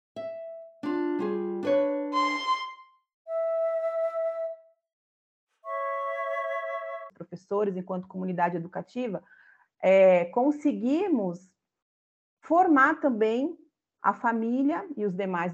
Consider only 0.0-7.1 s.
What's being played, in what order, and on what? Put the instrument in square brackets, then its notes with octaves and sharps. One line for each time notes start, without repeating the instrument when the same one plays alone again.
[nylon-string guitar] E5
D4 F4
G3 F4 G#4
D4 B4 C#5
[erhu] C6
[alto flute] E5
[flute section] C#5 E5 C#6